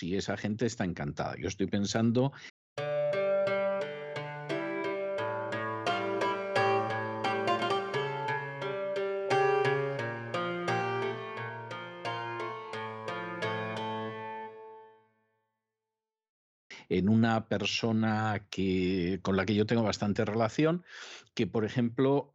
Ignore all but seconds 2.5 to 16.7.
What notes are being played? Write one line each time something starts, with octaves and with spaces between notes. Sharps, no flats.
D3
G3
G3
D3
D3
G3 E4
G3
A2
A2
G3 F4
G3 E4
A2 G4
A2
G3 G4
F4
G3 F4
G4
C#3 A4
C#3
G3
G3
C#3 G4
C#3
A#2
F3
A#2 G4
A3
A#2
F3
A#2 F4
A3
A2
F3
A2 A3
A3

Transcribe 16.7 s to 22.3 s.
en una persona que, con la que yo tengo bastante relación, que por ejemplo,